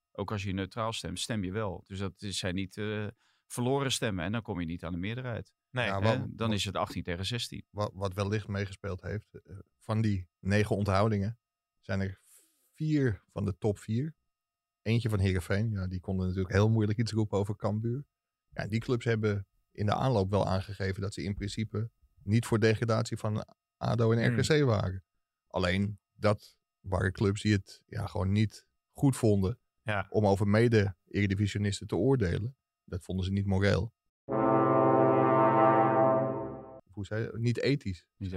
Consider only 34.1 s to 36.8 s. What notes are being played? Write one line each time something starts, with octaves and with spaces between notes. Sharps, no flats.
C#2 A2 C3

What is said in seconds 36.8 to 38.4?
Of Hoe zei je? Niet ethisch. Niet ze.